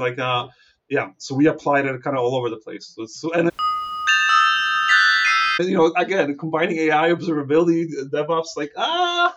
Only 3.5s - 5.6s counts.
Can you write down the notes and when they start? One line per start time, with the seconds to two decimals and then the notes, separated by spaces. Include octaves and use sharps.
3.59 D#6
4.07 G6 A6 E7 F7
4.29 D#6 E6
4.88 F#6 G6 A6 B6 F7
5.25 E6 C7 D#7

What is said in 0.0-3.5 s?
Like uh, yeah, so we applied it kind of all over the place. So, so and